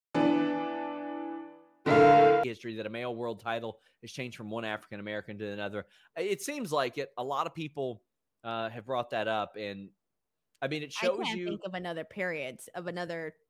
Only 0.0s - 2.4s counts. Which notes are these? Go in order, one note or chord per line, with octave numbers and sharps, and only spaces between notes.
E3 B3 D4
A2 D3 A#4 F5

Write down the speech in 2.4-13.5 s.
history, that a male world title has changed from one African American to another. It seems like it. A lot of people uh, have brought that up. And I mean, it I shows can't you. think of another period of another.